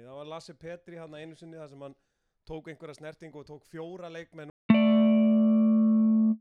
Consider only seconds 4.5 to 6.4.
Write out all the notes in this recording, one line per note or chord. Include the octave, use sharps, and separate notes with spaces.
A3 D5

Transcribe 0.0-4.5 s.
það var Lasse Petri hann einu sinni þar sem hann tók einhverja snertingu og tók fjóra leikmenn